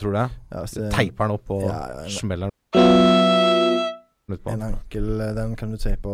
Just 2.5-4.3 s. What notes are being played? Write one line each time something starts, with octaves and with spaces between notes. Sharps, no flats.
F#3 B3 F4 E5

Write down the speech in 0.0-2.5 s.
tror det? Ja, det- Teiper han opp og Ja, ja, en- smeller